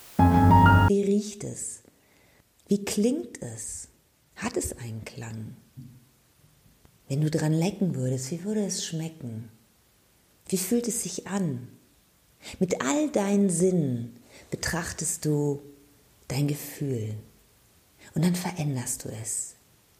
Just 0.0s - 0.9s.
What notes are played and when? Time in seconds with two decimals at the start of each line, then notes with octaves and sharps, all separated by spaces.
0.19 F2 G#5
0.34 G1 G#5
0.50 F2 A#5
0.66 F6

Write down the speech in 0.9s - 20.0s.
Wie riecht es? Wie klingt es? Hat es einen Klang? Wenn du dran lecken würdest, wie würde es schmecken? Wie fühlt es sich an? Mit all deinen Sinnen betrachtest du dein Gefühl und dann veränderst du es.